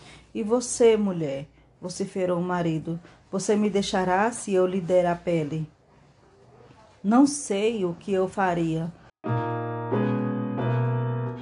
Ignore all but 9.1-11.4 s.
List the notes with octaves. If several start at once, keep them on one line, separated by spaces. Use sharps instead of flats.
A#2 A#3 D#4
B2 G#3 C#4 G#4 B4
B1 B2 A#3 E4 B4
B2